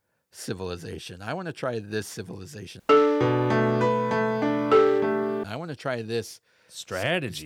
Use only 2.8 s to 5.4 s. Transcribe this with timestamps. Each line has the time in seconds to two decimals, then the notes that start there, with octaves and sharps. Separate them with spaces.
2.89 D4 A4
3.20 B2
3.50 A3
3.81 B4
4.11 A3
4.42 D4
4.71 G4 A4
5.02 A3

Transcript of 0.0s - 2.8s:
civilization. I want to try this civilization.